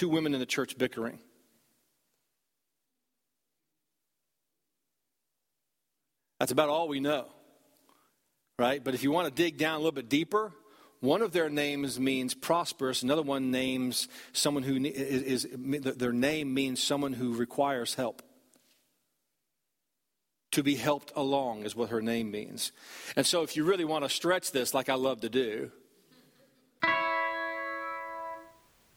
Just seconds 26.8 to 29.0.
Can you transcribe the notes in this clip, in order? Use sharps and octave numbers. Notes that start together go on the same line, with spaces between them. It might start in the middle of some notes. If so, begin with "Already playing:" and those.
E4 C#5